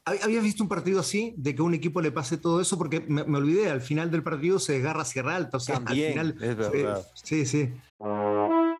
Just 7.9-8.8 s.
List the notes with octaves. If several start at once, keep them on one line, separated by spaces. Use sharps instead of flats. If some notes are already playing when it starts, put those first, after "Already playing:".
G#2
E4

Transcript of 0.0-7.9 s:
¿Habías visto un partido así, de que a un equipo le pase todo eso? Porque me, olvidé, al final del partido se desgarra Sierra Alta. O sea, También, al final, eh, sí, sí,